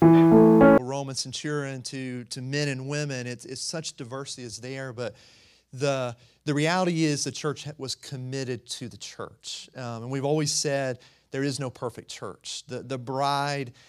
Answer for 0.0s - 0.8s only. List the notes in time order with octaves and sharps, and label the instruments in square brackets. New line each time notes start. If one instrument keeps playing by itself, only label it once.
[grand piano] E3
A3
C#4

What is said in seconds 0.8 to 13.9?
a Roman centurion to, to men and women. It's, it's such diversity is there, but the, the reality is the church was committed to the church. Um, and we've always said there is no perfect church. The, the bride